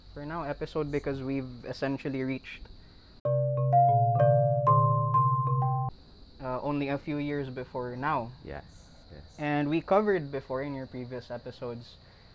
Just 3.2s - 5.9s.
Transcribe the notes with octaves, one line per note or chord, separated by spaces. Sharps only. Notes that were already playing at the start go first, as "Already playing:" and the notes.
C3 D5
C3
F5
A#2
D3
C3 D5
A#2 D3 C6
C3 C6
C3
G5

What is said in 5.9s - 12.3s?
uh, only a few years before now. Yes, yes. And we covered before in your previous episodes